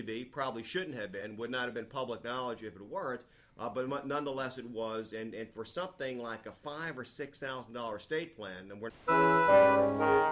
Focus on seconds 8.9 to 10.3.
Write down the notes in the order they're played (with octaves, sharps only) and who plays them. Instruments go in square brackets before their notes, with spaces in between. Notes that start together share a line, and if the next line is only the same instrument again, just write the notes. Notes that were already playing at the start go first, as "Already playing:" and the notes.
[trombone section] E3 C#4 G#4 [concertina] B4 [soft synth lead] E6
[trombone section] G#2 C#4 [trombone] G3 [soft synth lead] D5
[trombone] D#3 [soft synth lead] G#4 [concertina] A#4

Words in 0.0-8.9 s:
be, probably shouldn't have been, would not have been public knowledge if it weren't, uh, but nonetheless it was. And, and for something like a five or six thousand dollar estate plan, and we're